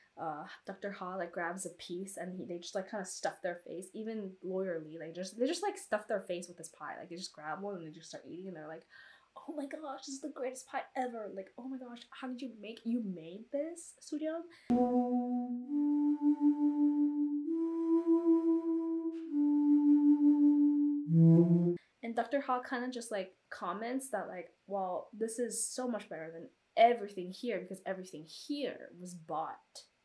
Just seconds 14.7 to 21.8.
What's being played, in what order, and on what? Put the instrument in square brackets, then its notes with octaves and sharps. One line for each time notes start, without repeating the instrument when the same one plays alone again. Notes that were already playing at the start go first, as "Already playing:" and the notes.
Already playing: [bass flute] B3
D4
E4
D4
E3
F3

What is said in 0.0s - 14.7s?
uh, Dr. Ha like grabs a piece and he, they just like kind of stuff their face. Even lawyer Lee, like just they just like stuff their face with this pie. Like they just grab one and they just start eating and they're like, oh my gosh, this is the greatest pie ever. Like, oh my gosh, how did you make you made this, Suryeon?